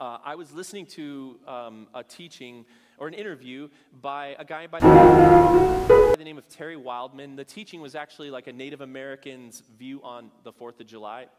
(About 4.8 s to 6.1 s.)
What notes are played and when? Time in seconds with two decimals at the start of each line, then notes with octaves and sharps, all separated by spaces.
4.82 F2 D#3 F#3 F#4
4.94 F4
5.06 F#4
5.18 F4
5.30 F4
5.41 F4
5.54 F#4
5.89 G#4 B4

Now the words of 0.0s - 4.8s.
Uh, I was listening to um, a teaching or an interview by a guy by